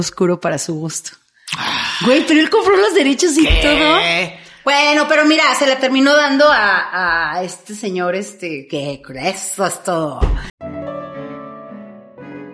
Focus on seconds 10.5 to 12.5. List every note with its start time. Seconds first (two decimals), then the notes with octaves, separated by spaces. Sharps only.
10.61 E2 D3 F#3 B3 E5
10.74 E5
10.82 C#5
10.87 D5
11.01 C#5
11.13 D3 A3 C#4
11.65 B2 G#3 B3
12.18 C#3 F#3 B3 D4 G#4 B4
12.32 B4